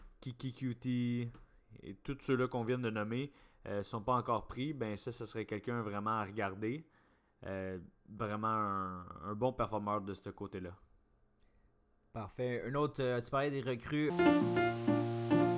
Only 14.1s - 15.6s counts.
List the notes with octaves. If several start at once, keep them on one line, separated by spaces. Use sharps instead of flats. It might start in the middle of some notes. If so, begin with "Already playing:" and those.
Already playing: F3
F4
D4
A#2
F4
A#2 D4
F3 D4
F4